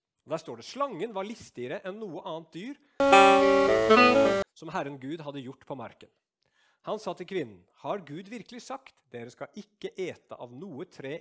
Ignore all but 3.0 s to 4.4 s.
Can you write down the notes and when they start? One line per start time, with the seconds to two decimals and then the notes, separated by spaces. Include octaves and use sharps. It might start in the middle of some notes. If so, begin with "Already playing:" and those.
Already playing: C#4
3.13 G3
3.41 G3
3.68 A2
3.89 A3
3.96 A2 B3
4.14 C#4
4.25 G3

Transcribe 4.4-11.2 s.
som Herren Gud hadde gjort på marken. Han sa til kvinnen, 'Har Gud virkelig sagt:" 'Dere skal ikke ete av noe tre